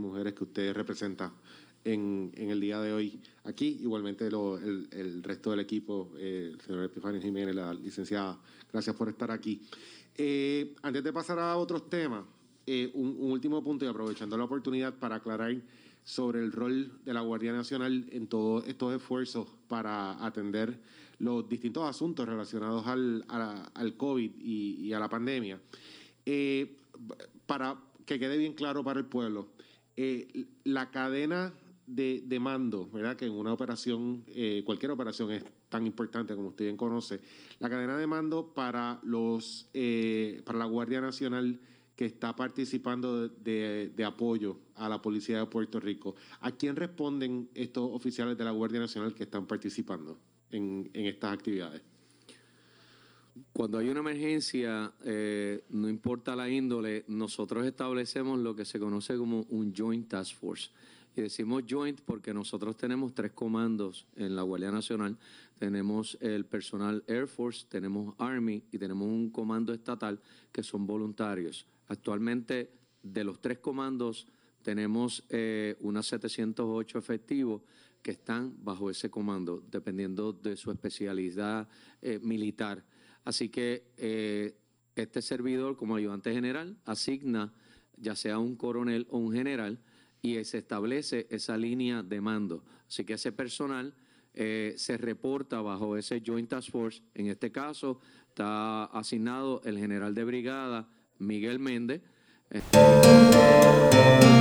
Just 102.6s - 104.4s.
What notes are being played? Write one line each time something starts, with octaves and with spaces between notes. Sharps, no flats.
D2
A#3
D3
D2
C3
A#3